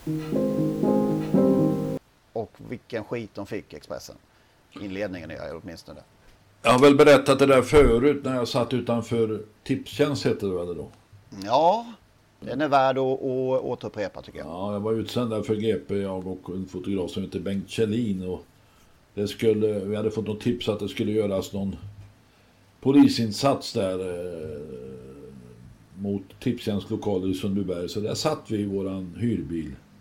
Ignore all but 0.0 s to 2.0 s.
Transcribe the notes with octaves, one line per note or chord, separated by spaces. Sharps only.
D#3
G#3 C4 F4 C5
D#3
G#3 C4 F4 C5
D#3
G3 C4 G4 C5
D#3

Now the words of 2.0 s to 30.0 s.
Och vilken skit de fick Expressen. Inledningen är jag åtminstone. Jag har väl berättat det där förut när jag satt utanför Tipstjänst hette det väl då? Ja, den är värd att, att återupprepa tycker jag. Ja, jag var utsänd där för GP, jag och en fotograf som heter Bengt Kjellin. Och det skulle, vi hade fått något tips att det skulle göras någon polisinsats där eh, mot Tipstjänsts lokaler i Sundbyberg. Så där satt vi i våran hyrbil.